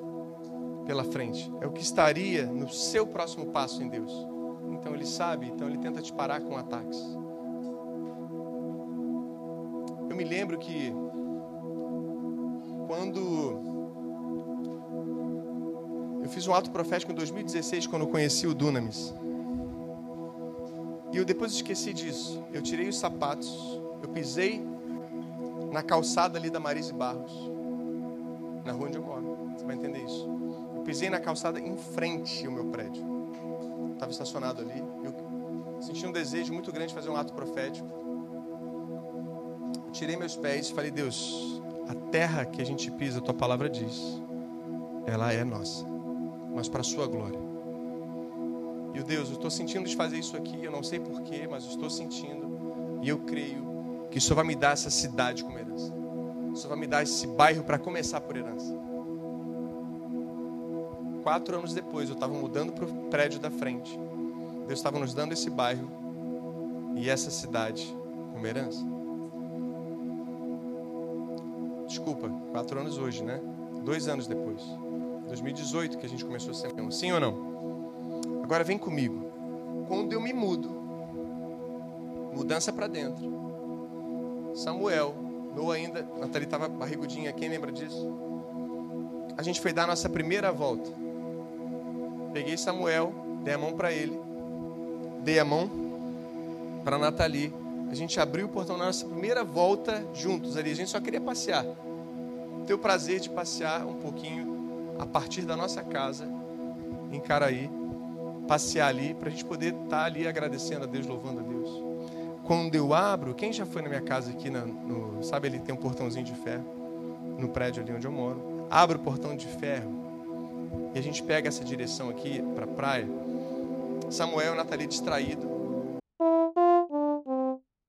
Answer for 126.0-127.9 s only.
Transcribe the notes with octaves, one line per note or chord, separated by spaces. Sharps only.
E4
F4
D4
C4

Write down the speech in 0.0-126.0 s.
pela frente. É o que estaria no seu próximo passo em Deus. Então ele sabe, então ele tenta te parar com ataques. Eu me lembro que quando eu fiz um ato profético em 2016 quando eu conheci o Dunamis. E eu depois esqueci disso. Eu tirei os sapatos, eu pisei na calçada ali da Marise Barros, na rua onde eu moro. Você vai entender isso. Eu pisei na calçada em frente ao meu prédio. Estava estacionado ali. Eu senti um desejo muito grande de fazer um ato profético. Eu tirei meus pés e falei: Deus, a terra que a gente pisa, a tua palavra diz, ela é nossa, mas para a sua glória. E o Deus, eu estou sentindo de fazer isso aqui, eu não sei porquê, mas estou sentindo. E eu creio que isso vai me dar essa cidade como herança. Isso vai me dar esse bairro para começar por herança. Quatro anos depois, eu estava mudando para o prédio da frente. Deus estava nos dando esse bairro e essa cidade como herança. Desculpa, quatro anos hoje, né? Dois anos depois. 2018 que a gente começou a ser Sim ou não? Agora vem comigo. Quando eu me mudo, mudança para dentro. Samuel, Noah ainda, Nathalie estava barrigudinha, quem lembra disso? A gente foi dar a nossa primeira volta. Peguei Samuel, dei a mão para ele, dei a mão para Nathalie, A gente abriu o portão na nossa primeira volta juntos ali. A gente só queria passear. Ter o prazer de passear um pouquinho a partir da nossa casa em Caraí. Passear ali para a gente poder estar tá ali agradecendo a Deus, louvando a Deus. Quando eu abro, quem já foi na minha casa aqui, na, no, sabe, ele tem um portãozinho de ferro no prédio ali onde eu moro. Abro o portão de ferro e a gente pega essa direção aqui para a praia. Samuel e Nathalie distraído.